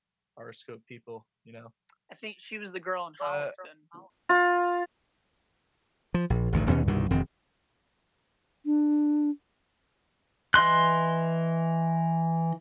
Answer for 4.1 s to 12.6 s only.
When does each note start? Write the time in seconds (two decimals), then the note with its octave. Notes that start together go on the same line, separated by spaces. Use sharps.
4.29 F4
6.14 F3
6.30 A#1
6.53 A1 D2 G2 D#3
6.69 D#2 B2 C#4
6.87 C2 G2 B2 D#3
7.10 E1 F2 D#3 C4
8.66 D4
10.54 E3 D#5 C6 F#6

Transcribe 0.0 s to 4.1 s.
horoscope people. You know. I think she was the girl in Uh, Holliston.